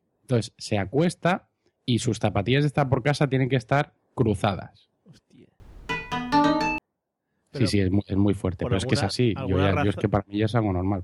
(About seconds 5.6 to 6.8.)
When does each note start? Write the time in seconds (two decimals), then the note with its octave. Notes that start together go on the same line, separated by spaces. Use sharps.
5.89 B4
6.12 B3
6.32 D4
6.44 D#4
6.61 A5